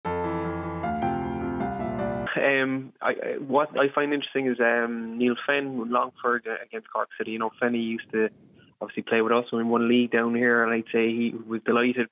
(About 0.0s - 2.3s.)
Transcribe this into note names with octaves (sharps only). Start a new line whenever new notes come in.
F2 A4
E3
F2
E3
D2 F5
C3 F3 G5
D2
C3 F3
C2 F5
A#2 F3 E5
C2 D5